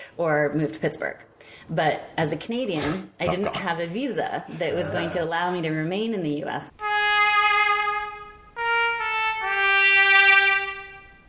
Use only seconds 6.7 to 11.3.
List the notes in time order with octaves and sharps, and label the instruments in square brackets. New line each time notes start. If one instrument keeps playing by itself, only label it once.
[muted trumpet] G#4
A#4
A4
G4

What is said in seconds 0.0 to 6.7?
or move to Pittsburgh. But as a Canadian, I didn't have a visa that was going to allow me to remain in the U.S.